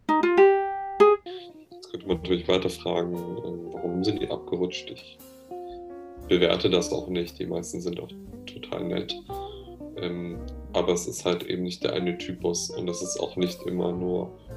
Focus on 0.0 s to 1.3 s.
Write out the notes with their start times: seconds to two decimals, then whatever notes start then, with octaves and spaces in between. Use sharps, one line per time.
0.09 D#4
0.23 F4
0.37 G4
1.00 G#4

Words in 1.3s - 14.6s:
Jetzt könnte man natürlich weiter fragen, äh, warum sind die abgerutscht? Ich bewerte das auch nicht. Die meisten sind auch total nett. Ähm, aber es ist halt eben nicht der eine Typus und es ist auch nicht immer nur